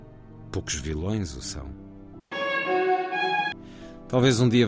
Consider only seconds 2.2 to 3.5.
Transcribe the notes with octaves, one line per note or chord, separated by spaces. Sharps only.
C#5
F#4
G#5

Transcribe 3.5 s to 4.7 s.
Talvez um dia